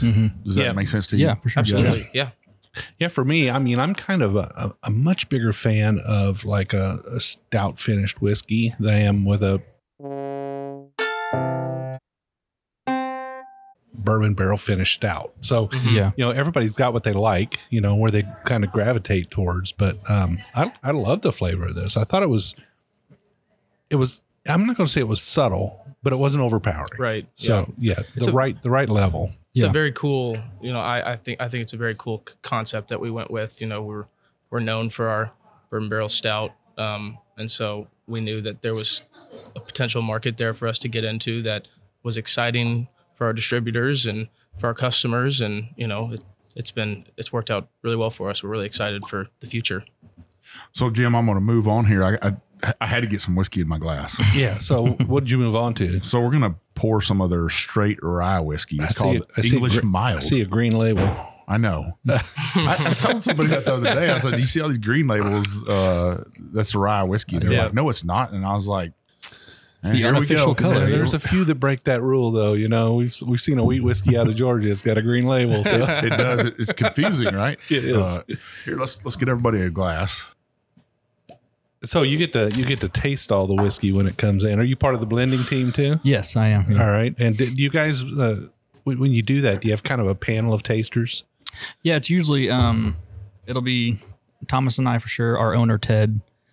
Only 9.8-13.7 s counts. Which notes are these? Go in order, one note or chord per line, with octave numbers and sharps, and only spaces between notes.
C#3
A4 F5 A5
C3 E3
C4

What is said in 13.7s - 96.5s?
bourbon barrel finished stout. So, Yeah. you know, everybody's got what they like, you know, where they kind of gravitate towards. But um, I, I love the flavor of this. I thought it was, it was, I'm not going to say it was subtle, but it wasn't overpowering. Right. So, yeah, It's the a- right, the right level. It's Yeah. a very cool you know I, I think i think it's a very cool c- concept that we went with you know we're we're known for our bourbon barrel stout um, and so we knew that there was a potential market there for us to get into that was exciting for our distributors and for our customers and you know it, it's been it's worked out really well for us we're really excited for the future So Jim, I'm going to move on here. I, I I had to get some whiskey in my glass, Yeah. So, what did you move on to? so we're going to pour some of their straight rye whiskey. It's I called a English gre- Mild. I see a green label. I know. I, I told somebody that the other day. I said, Do "You see all these green labels? Uh, that's rye whiskey." They're Yeah. like, "No, it's not." And I was like, the "Eh, here we unofficial color. There's a few that break that rule, though. You know, we've we've seen a wheat whiskey out of Georgia. It's got a green label. So it does. It, it's confusing, right? It is. Uh, here, let's let's get everybody a glass. So you get to you get to taste all the whiskey when it comes in. Are you part of the blending team too? Yes, I am. yeah. All right. And do you guys uh, when, when you do that, do you have kind of a panel of tasters? Yeah, it's usually um, it'll be Thomas and I for sure. Our owner Ted